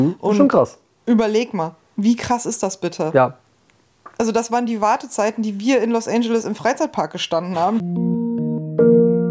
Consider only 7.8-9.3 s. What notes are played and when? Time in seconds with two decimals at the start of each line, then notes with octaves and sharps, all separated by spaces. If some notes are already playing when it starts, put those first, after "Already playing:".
Already playing: F3
7.96 A#3
8.38 D#3
8.78 F3 A#3